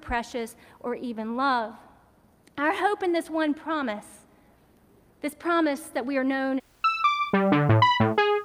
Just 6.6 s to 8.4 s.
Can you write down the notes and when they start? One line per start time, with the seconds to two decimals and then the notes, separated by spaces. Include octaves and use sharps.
6.84 E6
7.04 D6
7.33 G3
7.52 D3
7.69 A2
7.82 B5
8.00 A2
8.18 G#4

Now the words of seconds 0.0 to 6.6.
precious or even love. Our hope in this one promise, this promise that we are known